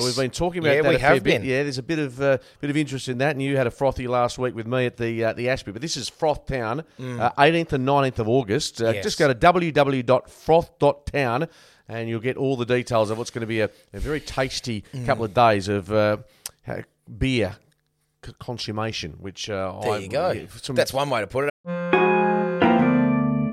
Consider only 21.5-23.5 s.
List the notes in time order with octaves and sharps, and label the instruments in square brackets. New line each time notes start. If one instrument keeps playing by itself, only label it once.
[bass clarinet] F3
[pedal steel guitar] G#3 G#5 [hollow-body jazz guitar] F#4 F#5 B5
[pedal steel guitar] A#3 E4 F4 [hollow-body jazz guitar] B4 G5 A#5
[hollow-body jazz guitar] D2 B3 A#4 [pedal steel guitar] A3 D5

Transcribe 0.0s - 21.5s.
Uh, we've been talking about Yeah, that we a fair have bit. been. Yeah, there's a bit of uh, bit of interest in that. And you had a frothy last week with me at the uh, the Ashby. But this is Froth Town, uh, 18th and 19th of August. Uh, Mm. Yes. Just go to www.froth.town and you'll get all the details of what's going to be a, a very tasty Mm. couple of days of uh, beer consummation, which uh, There I, you go. yeah, some- That's one way to put it.